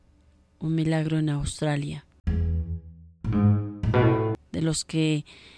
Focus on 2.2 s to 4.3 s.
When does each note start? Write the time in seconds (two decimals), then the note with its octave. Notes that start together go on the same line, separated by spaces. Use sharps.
2.27 E2
3.24 A2
3.32 G#2
3.83 A2
3.94 B2
4.02 A2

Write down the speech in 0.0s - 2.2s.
Un milagro en Australia,